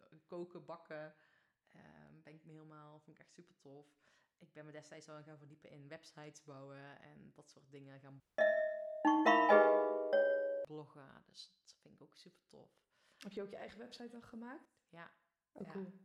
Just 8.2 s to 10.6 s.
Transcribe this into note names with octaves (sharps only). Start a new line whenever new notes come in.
D#5 E5
D#4 C#6
E4 A#4 E5 F5 B5 C#6
G4 G#4 B4 D#5 G#5
C#5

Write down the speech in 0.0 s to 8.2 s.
Koken, bakken. Ehm, ben ik me helemaal, vond ik echt super tof. Ik ben me destijds al gaan verdiepen in websites bouwen en dat soort dingen gaan